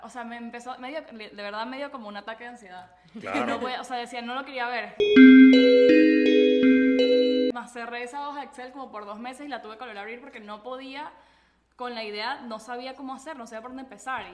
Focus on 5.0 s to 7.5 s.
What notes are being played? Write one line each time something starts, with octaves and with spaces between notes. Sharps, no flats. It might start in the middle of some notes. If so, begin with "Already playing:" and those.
Already playing: G#4
C4
B4
D#4
G#4
C4
B4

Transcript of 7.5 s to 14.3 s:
Más cerré esa hoja de Excel como por dos meses y la tuve que volver a abrir porque no podía con la idea, no sabía cómo hacer, no sabía por dónde empezar.